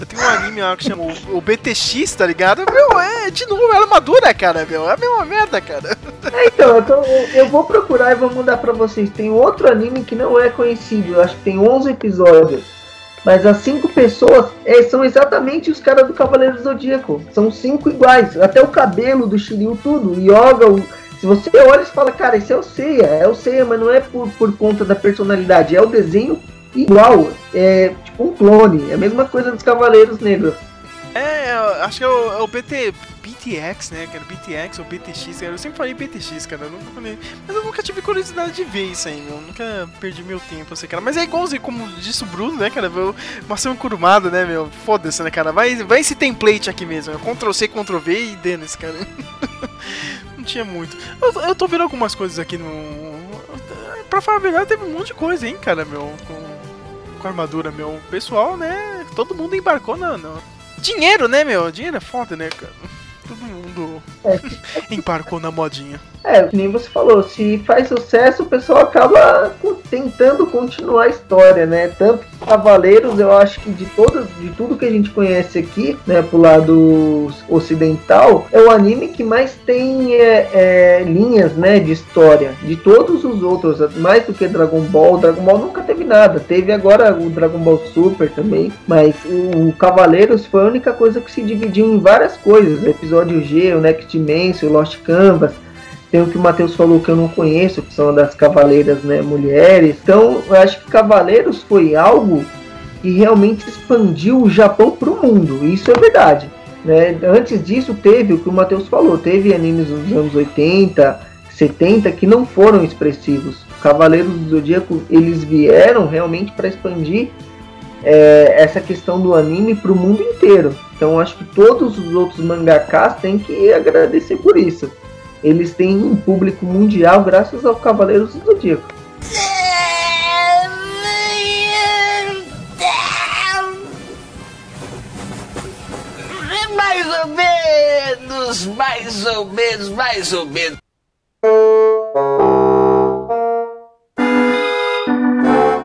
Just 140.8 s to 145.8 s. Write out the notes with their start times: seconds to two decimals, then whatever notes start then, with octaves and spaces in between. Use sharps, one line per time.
141.44 A3
142.15 C#3
142.38 C2
143.29 A#3
144.18 B3 D4 G#4 B4 F5
144.54 D#6
145.07 B3 D4
145.43 D2 A3 C4 F#4